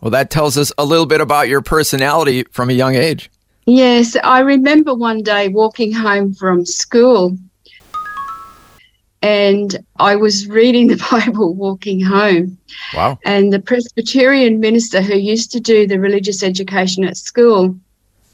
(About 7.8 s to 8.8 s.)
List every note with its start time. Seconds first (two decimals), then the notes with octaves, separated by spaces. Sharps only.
7.94 D#6
8.05 G#6
8.17 C#6
8.28 E6